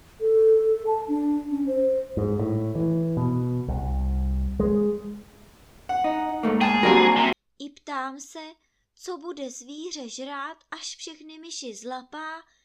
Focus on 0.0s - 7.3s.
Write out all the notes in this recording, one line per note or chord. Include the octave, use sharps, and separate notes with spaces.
A4
A5
D4
C#4
C5
G#2
A2
E3
B2
C2
G#3
F#5
D#4
G#2 A3 A#3
G#4 G5 A5
F#3 G3 A#3 C4 D4 A#4
C3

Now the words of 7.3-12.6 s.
i ptám se, co bude zvíře žrát, až všechny myši zlapá